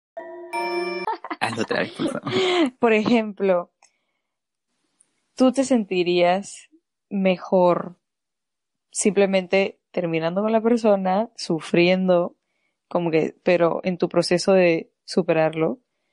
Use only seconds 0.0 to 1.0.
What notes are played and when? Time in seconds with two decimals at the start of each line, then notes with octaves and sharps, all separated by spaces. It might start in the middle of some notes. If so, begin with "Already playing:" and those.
0.17 F4 E5
0.53 F#3 F4 D5 A#5 B5 D7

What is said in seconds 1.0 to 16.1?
Hazlo otra vez, por favor. Por ejemplo, ¿tú te sentirías mejor simplemente terminando con la persona, sufriendo, como que, pero en tu proceso de superarlo?